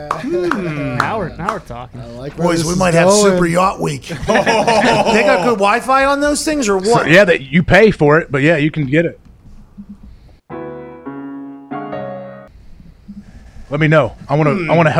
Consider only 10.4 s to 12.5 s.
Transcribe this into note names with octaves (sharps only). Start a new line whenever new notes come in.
D2 B3 E4 F#4
C#3
D3 G#3 F5 F#5 C#6
C2 C#5 D#5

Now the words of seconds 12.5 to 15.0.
Let me know. I want to. I want to hmm.